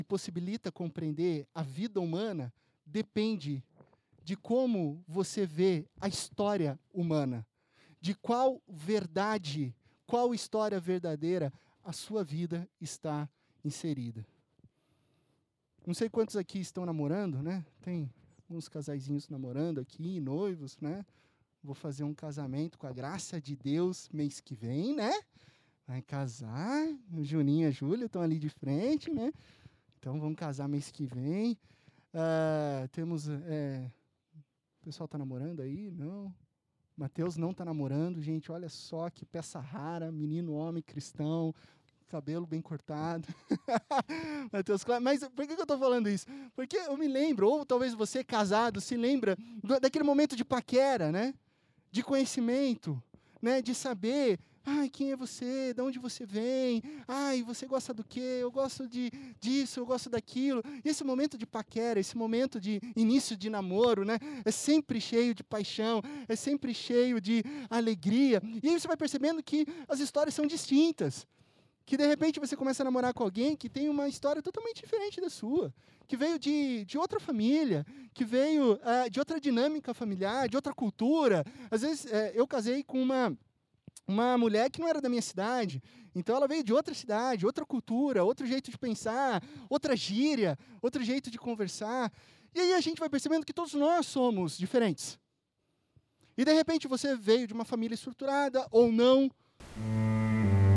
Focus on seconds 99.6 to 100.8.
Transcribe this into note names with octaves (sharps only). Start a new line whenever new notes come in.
A2
G2